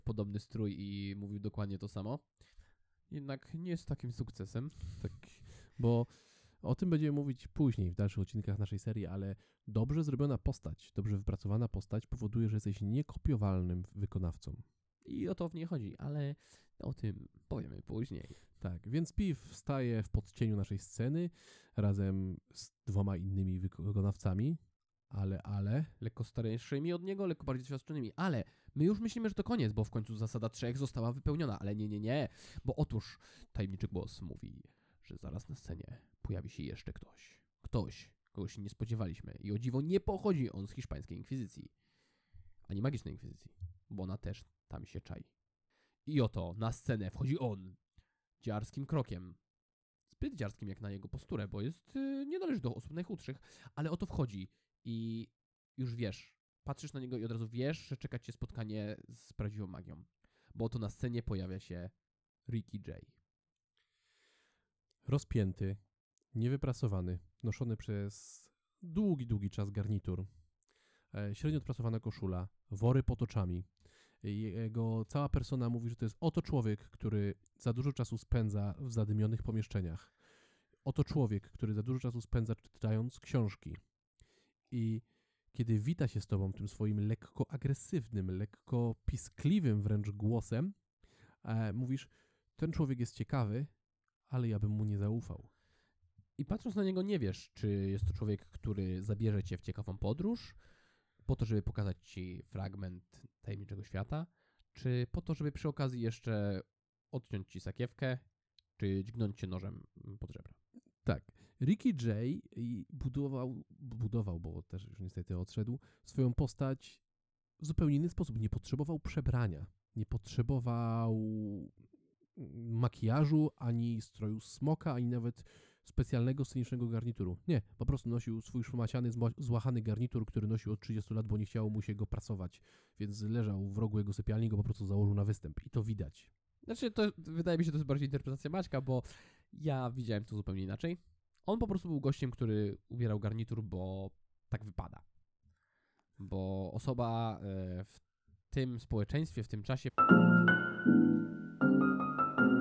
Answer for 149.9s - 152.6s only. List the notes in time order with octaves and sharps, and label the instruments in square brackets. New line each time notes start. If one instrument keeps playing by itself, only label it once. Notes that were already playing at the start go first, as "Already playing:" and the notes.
[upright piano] E6
A#2 F3 G#3 F6
F#6
A2 E3 G#3 B3 D4
D3 G3 C4 F6
D#6
D#6
E6
B2 G#3 C4 F6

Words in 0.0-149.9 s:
podobny strój i mówił dokładnie to samo. Jednak nie jest takim sukcesem. Tak, bo o tym będziemy mówić później w dalszych odcinkach naszej serii, ale dobrze zrobiona postać, dobrze wypracowana postać powoduje, że jesteś niekopiowalnym wykonawcą. I o to w niej chodzi, ale o tym powiemy później. Tak, więc Piw staje w podcieniu naszej sceny razem z dwoma innymi wykonawcami, ale, ale, Lekko starszymi od niego, lekko bardziej doświadczonymi, ale my już myślimy, że to koniec, bo w końcu zasada trzech została wypełniona, ale nie, nie, nie, bo otóż tajemniczy głos mówi, że zaraz na scenie pojawi się jeszcze ktoś. Ktoś, kogo się nie spodziewaliśmy. I o dziwo nie pochodzi on z hiszpańskiej inkwizycji, ani magicznej inkwizycji, bo ona też tam się czai. I oto na scenę wchodzi on, dziarskim krokiem, zbyt dziarskim jak na jego posturę, bo jest, yy, nie należy do osób najchudszych, ale oto wchodzi i już wiesz, patrzysz na niego i od razu wiesz, że czeka cię spotkanie z prawdziwą magią. Bo oto na scenie pojawia się Ricky J. rozpięty, niewyprasowany, noszony przez długi, długi czas garnitur, e, średnio odprasowana koszula, wory pod oczami. Jego cała persona mówi, że to jest oto człowiek, który za dużo czasu spędza w zadymionych pomieszczeniach. Oto człowiek, który za dużo czasu spędza czytając książki. I kiedy wita się z tobą tym swoim lekko agresywnym, lekko piskliwym wręcz głosem, e, mówisz, ten człowiek jest ciekawy, ale ja bym mu nie zaufał. I patrząc na niego nie wiesz, czy jest to człowiek, który zabierze cię w ciekawą podróż, po to, żeby pokazać ci fragment tajemniczego świata, czy po to, żeby przy okazji jeszcze odciąć ci sakiewkę, czy dźgnąć cię nożem pod żebra. Tak. Ricky J. i budował, budował, bo też już niestety odszedł, swoją postać w zupełnie inny sposób. Nie potrzebował przebrania, nie potrzebował makijażu, ani stroju smoka, ani nawet specjalnego scenicznego garnituru. Nie, po prostu nosił swój szumasiany, zma- złachany garnitur, który nosił od 30 lat, bo nie chciało mu się go prasować, więc leżał w rogu jego sypialni, go po prostu założył na występ i to widać. Znaczy, to wydaje mi się, to jest bardziej interpretacja Maćka, bo ja widziałem to zupełnie inaczej. On po prostu był gościem, który ubierał garnitur, bo tak wypada. Bo osoba e, w tym społeczeństwie, w tym czasie